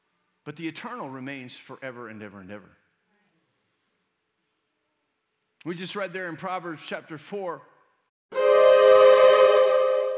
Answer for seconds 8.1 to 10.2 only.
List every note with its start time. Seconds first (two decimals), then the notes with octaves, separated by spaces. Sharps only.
8.35 G#4 C5 D5 D#5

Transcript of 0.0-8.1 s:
But the eternal remains forever and ever and ever. We just read there in Proverbs chapter 4